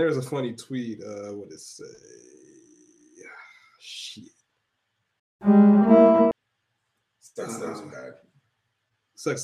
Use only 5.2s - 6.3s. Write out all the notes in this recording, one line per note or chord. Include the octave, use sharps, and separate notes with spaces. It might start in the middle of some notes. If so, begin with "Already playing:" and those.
G3 G#3
A#3 E4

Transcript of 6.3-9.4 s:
Sex slaves Uh, are bad. Sex